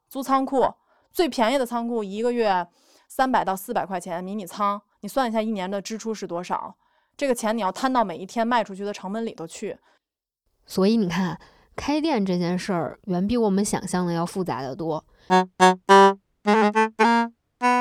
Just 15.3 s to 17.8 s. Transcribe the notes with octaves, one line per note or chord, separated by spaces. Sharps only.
F#3
F#3
G3
G#3
A3
G#3
A3
A3
A#3
B3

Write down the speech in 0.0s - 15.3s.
租仓库，最便宜的仓库一个月三百到四百块钱，迷你仓。你算一下一年的支出是多少？这个钱你要摊到每一天卖出去的成本里头去。所以你看，开店这件事儿远比我们想象的要复杂的多。